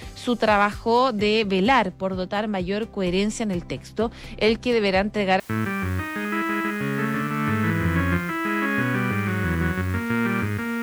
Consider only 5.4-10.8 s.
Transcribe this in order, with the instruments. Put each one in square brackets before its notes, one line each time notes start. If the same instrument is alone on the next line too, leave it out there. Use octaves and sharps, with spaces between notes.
[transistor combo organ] A2
G3
F#2
D#4
G#3
E4
G#3
G#3
C#3
A3
D3
A3
G#2
E3
F2
C#4
F3
E4
G#3
C#4
B2
G3
G#2
F#3
E2
F#3
F#2
A#3
A#2
G3
G#2
A#3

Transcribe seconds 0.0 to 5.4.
su trabajo de velar por dotar mayor coherencia en el texto, el que deberá entregar